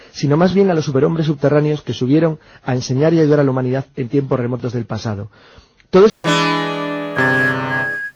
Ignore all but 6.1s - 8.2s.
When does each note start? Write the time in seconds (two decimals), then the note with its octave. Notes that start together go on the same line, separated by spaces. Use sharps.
6.24 E3 G#3 D4
7.16 G1 C3 G#6 A6
7.70 G#6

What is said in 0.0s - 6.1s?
sino más bien a los superhombres subterráneos que subieron a enseñar y ayudar a la humanidad en tiempos remotos del pasado. Todos